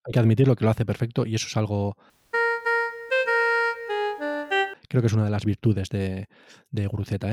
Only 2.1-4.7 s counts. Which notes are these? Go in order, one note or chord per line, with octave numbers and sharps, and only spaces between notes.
A#4
A#4
C5
A#4
G#4
D4
G4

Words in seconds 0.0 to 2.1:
Hay que admitirlo que lo hace perfecto y eso es algo,